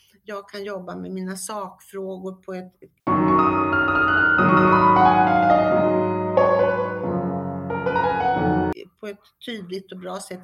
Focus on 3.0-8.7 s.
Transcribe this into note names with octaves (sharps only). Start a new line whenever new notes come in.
F#2 D#3 F#3 C#6
C#6
D#6
F6
D#6
F6
F#6
F6
G#2 D#3 F#3 D#6
C#6
D#6
C#6
B5
F#5
G#5
F5
F5
D#5
G#2 F#3
C#5
B4
F#2 C#3 F3
A#4
B4
A#5
G#5
F#5
F2 D#3 F#3